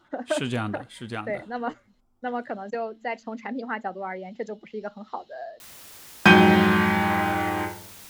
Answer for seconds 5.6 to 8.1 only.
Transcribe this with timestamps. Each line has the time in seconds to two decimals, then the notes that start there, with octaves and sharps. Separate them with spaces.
6.26 F2 G#2 F#3 G6 D#7 G7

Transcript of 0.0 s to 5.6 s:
是这样的，是这样的。对，那么，那么可能就在从产品化角度而言，这就不是一个很好的。